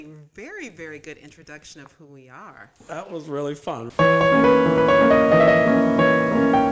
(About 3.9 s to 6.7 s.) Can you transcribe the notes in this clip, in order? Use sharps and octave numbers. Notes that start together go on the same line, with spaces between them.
E3 C#5
C#5
A#3 C#4
B4
E3
B4
C#5
A#3 C#4
D#5
E3 D#5
E5
D#5
A#3 C#4
E3 C#5
A#3 C#4
G5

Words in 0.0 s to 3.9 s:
very, very good introduction of who we are. That was really fun,